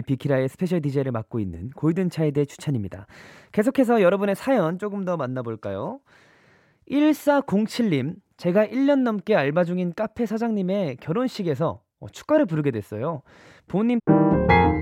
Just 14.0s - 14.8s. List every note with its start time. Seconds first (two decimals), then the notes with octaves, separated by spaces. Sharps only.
14.07 D#3 E3 G3
14.31 D1 C5
14.48 F2 A#4 G#5 B6 C7
14.64 D#2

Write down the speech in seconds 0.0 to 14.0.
비키라의 스페셜 DJ를 맡고 있는 골든 차일드의 주찬입니다. 계속해서 여러분의 사연 조금 더 만나볼까요? 1407님, 제가 1년 넘게 알바 중인 카페 사장님의 결혼식에서 어, 축가를 부르게 됐어요. 부모님